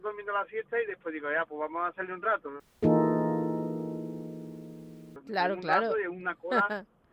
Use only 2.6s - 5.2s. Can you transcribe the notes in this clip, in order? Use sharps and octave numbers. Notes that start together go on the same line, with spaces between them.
E3 A#3 D#4 F4 G#4 A4